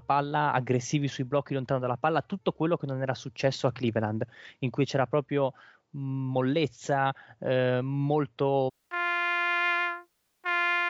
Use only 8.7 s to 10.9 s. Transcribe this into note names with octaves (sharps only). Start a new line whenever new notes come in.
F4
F4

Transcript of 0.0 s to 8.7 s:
palla, aggressivi sui blocchi lontano dalla palla, tutto quello che non era successo a Cleveland, in cui c'era proprio mollezza, eh, molto,